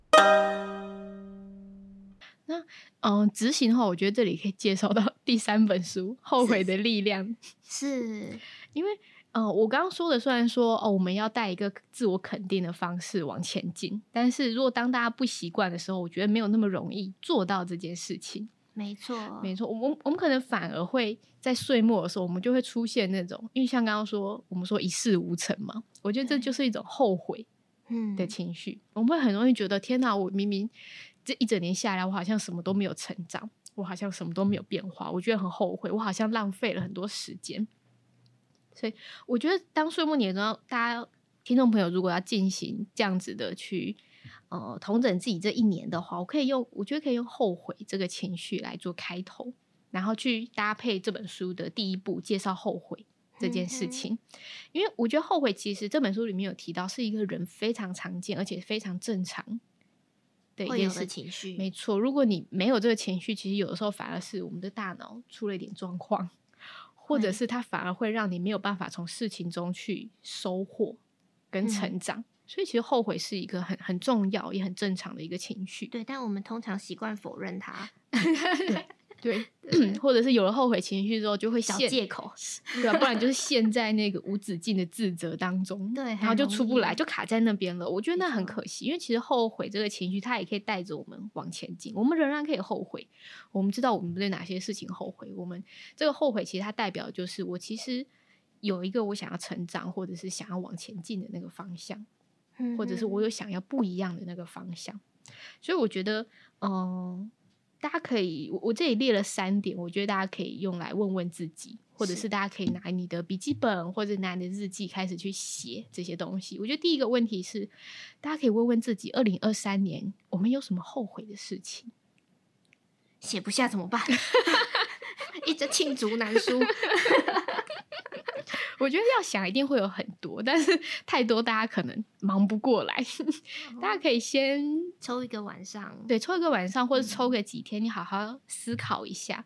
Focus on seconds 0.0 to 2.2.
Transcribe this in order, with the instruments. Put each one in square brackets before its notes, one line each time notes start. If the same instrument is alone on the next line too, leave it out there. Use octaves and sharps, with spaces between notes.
[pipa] G3 D#5